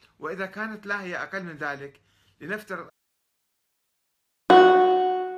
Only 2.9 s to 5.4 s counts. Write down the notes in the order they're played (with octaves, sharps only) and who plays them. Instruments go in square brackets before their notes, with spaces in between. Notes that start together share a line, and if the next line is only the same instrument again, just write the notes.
[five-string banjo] F#4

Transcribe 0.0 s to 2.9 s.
وإذا كانت لا هي أقل من ذلك لنفترض